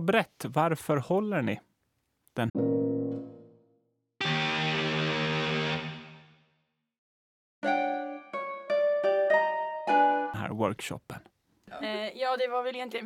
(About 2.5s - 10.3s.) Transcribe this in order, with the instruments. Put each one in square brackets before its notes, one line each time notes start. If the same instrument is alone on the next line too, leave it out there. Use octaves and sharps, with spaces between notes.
[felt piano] A1 A#2 A#4
[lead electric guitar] D#2 G4
[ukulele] D4 C#5 F#5 G5
C#5
D5
G4 D5
D#5 A#5
D4 B4 D5 G#5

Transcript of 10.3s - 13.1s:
här workshopen? Eh, ja, det var väl egentligen,